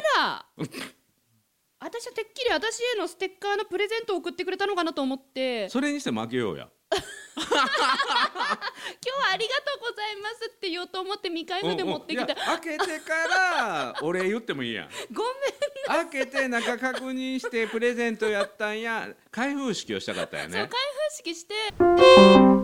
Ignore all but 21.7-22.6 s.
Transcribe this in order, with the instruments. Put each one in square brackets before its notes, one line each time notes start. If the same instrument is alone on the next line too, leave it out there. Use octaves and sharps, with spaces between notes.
[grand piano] F4
[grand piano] F#4 [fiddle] C5
[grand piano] G3
C4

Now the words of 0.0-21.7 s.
ら。私はてっきり私へのステッカーのプレゼントを送ってくれたのかなと思って。うそれにして負けようや 今日はありがとうございますって言おうと思って2回目で持ってきた、開けてからお礼言ってもいいやんごめん開けて中確認してプレゼントやったんや開封式をしたかったよねそう開封式して、